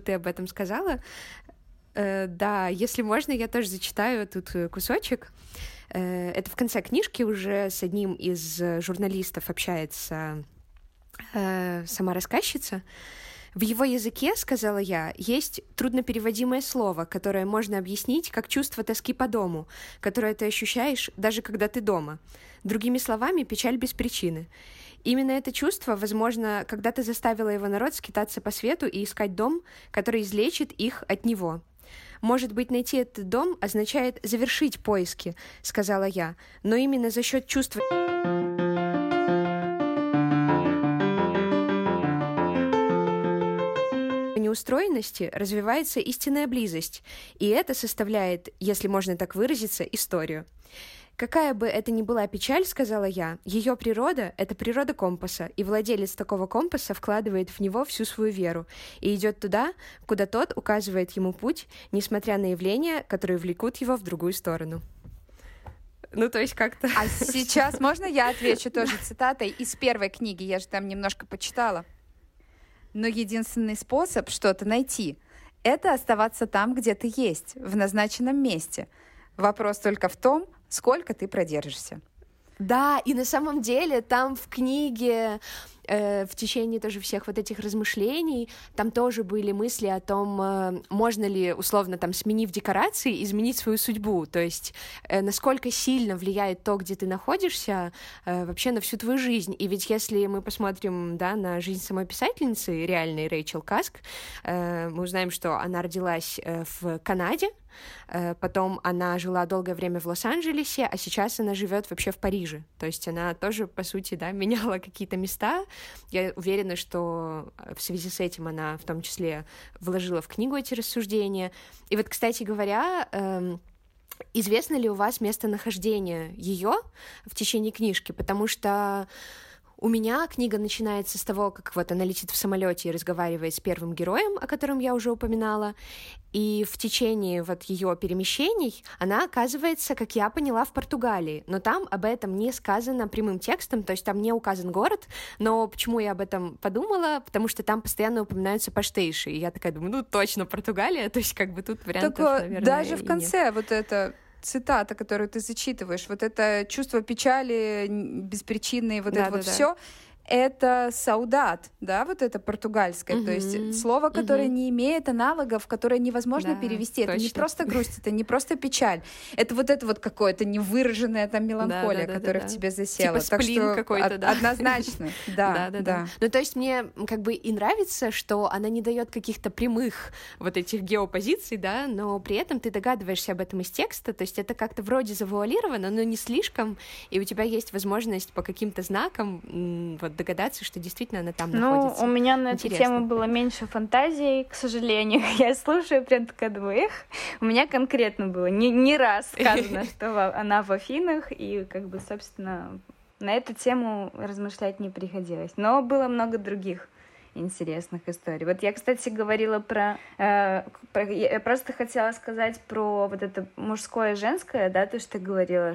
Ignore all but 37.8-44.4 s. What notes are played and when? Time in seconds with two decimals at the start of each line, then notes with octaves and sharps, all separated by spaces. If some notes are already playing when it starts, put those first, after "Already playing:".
Already playing: C5
37.91 F4
38.08 F4
38.24 F3
38.42 F3
38.58 F3
38.76 F4
38.94 D4
39.11 F4
39.28 F3
39.45 F4
39.62 F4
39.80 D4
39.97 D4
40.13 D3
40.31 D3
40.48 F2
40.65 D4
40.83 D3
41.00 G3
41.17 F2
41.35 G3
41.51 D4
41.69 G3
41.86 F2
42.03 D3
42.21 D4
42.37 F2
42.55 C4
42.73 A4
42.89 F3
43.07 A4
43.24 F3
43.41 A4
43.58 C5
43.76 C5
43.92 C4
44.10 C5